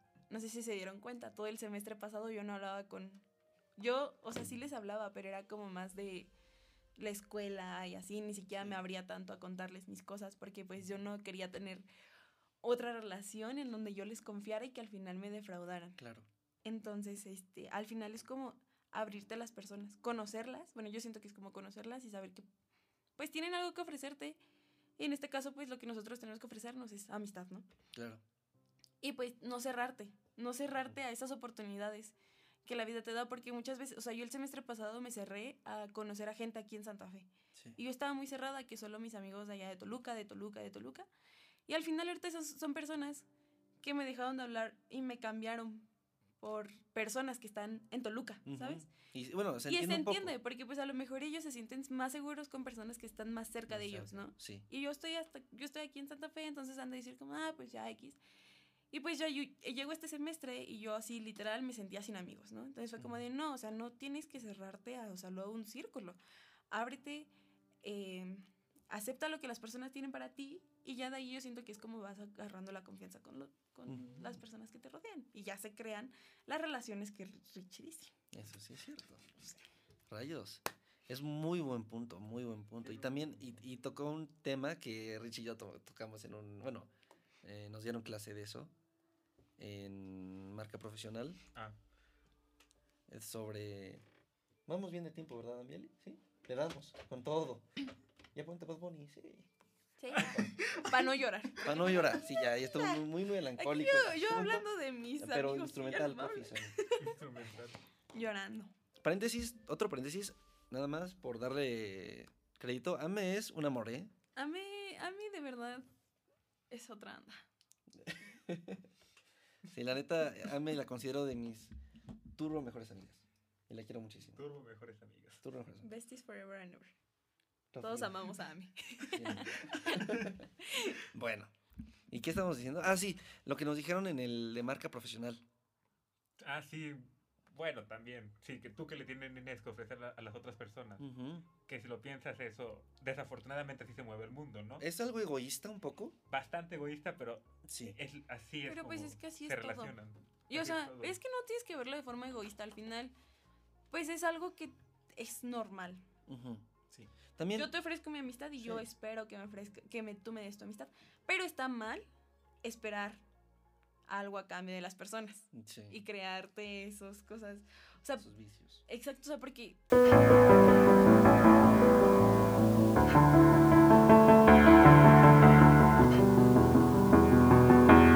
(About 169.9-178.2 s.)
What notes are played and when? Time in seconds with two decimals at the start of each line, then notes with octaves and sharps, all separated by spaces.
169.92 B3
170.12 A1
170.30 B3
170.49 G3
170.68 B3
170.87 G3
171.06 A2
171.25 A1
171.44 A2
171.63 A1
171.82 B3
172.01 G3
172.20 A1
172.39 B3
172.58 A2
172.77 A2
172.96 D2
173.15 D3
173.34 E4
173.53 E4
173.72 E4
173.90 A3
174.09 A3
174.28 A3
174.47 D2
174.66 E4
174.85 D3
175.04 A3
175.23 D3
175.42 D2
175.61 D2
175.80 D2
175.99 B2
176.18 G3
176.37 B2
176.56 E2
176.75 E2
176.94 G3
177.13 E2
177.32 B2
177.51 B2
177.70 B2
177.89 E2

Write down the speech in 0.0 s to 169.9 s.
no sé si se dieron cuenta, todo el semestre pasado yo no hablaba con... Yo, o sea, sí les hablaba, pero era como más de la escuela y así, ni siquiera me abría tanto a contarles mis cosas porque pues yo no quería tener otra relación en donde yo les confiara y que al final me defraudaran. Claro. Entonces, este, al final es como abrirte a las personas, conocerlas. Bueno, yo siento que es como conocerlas y saber que pues tienen algo que ofrecerte. Y en este caso, pues lo que nosotros tenemos que ofrecernos es amistad, ¿no? Claro. Y pues no cerrarte, no cerrarte a esas oportunidades que la vida te da, porque muchas veces, o sea, yo el semestre pasado me cerré a conocer a gente aquí en Santa Fe. Sí. Y yo estaba muy cerrada que solo mis amigos de allá de Toluca, de Toluca, de Toluca. Y al final ahorita esas son personas que me dejaron de hablar y me cambiaron por personas que están en Toluca. ¿sabes? Y bueno, se y entiende se un poco. entiende, porque pues a lo mejor ellos se sienten más seguros con personas que están más cerca de ellos, ¿no? Sí. Y yo estoy hasta, yo estoy aquí en Santa Fe, entonces han de decir como, ah, pues ya X. Y pues ya yo, llego este semestre y yo así literal me sentía sin amigos, ¿no? Entonces fue como de, no, o sea, no tienes que cerrarte a, o sea, luego un círculo. Ábrete, eh, acepta lo que las personas tienen para ti y ya de ahí yo siento que es como vas agarrando la confianza con, lo- con las personas que te rodean. Y ya se crean las relaciones que Richie dice. Eso sí es cierto. Rayos. Es muy buen punto, muy buen punto. Y también, y, y tocó un tema que Rich y yo to- tocamos en un, bueno, eh, nos dieron clase de eso en marca profesional. Ah, Es sobre... Vamos bien de tiempo, ¿verdad, Ambieli? Sí. Le damos, con todo. Ya ponte Bad Bunny, sí. Sí. Para no llorar. Para no llorar, sí, ya, ya estuvo muy, muy Aquí melancólico. yo, hablando de mis Pero amigos. instrumental, eh. instrumental. Llorando. Paréntesis, otro paréntesis, nada más por darle crédito. Ame es un amor, ¿eh? A mí, a mí de verdad es otra anda. Sí, la neta, Ame la considero de mis turbo mejores amigas. Y la quiero muchísimo. Turbo mejores amigos. Tú, Rafa. Besties forever and ever. Todos amamos a Ami. bueno. ¿Y qué estamos diciendo? Ah, sí, lo que nos dijeron en el de marca profesional. Ah, sí. Bueno, también. Sí, que tú que le tienes que ofrecer a, a las otras personas. Que si lo piensas eso, desafortunadamente así se mueve el mundo, ¿no? ¿Es algo egoísta un poco? Bastante egoísta, pero Sí. es, así es Pero, pues, es que así se es todo. relacionan. Y o sea, es que no tienes que verlo de forma egoísta al final. Pues es algo que es normal. Ujú, Sí. También. Yo te ofrezco mi amistad y yo espero que me ofrezca, que me, tú me des tu amistad. Pero está mal esperar algo a cambio de las personas Sí. y crearte esas cosas. O sea, sus vicios. exacto, o sea, porque